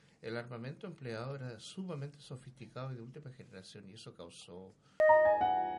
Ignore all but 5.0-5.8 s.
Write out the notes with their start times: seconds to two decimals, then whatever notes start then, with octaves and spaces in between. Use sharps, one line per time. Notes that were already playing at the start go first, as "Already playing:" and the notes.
Already playing: D#5
5.09 A#5
5.25 G#5
5.41 F#5